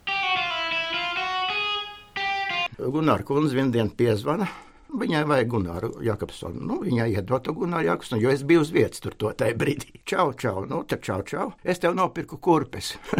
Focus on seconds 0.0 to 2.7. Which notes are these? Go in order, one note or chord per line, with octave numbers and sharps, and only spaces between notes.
G4
F#4
F4
E4
E4
F4
F#4
G#4
G4
F4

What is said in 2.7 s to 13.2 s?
Gunārs Kunze vienu dienu piezvana. Viņai vajag Gunāru Jakobsonu. Nu, viņai iedod to Gunāru Jakobsonu, jo es biju uz vietas tur tajā brīdī. Čau, čau, nu, te čau, čau. Es tev nopirku kurpes.